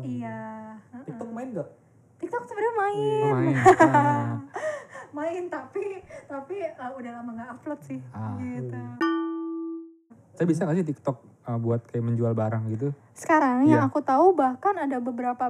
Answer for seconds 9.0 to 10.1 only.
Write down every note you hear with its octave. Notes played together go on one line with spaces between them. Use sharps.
E4 D6